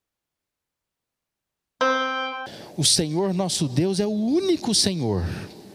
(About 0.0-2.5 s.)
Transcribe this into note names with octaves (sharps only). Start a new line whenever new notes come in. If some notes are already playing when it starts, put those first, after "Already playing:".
C4 G5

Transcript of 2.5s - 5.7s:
o Senhor nosso Deus é o único Senhor.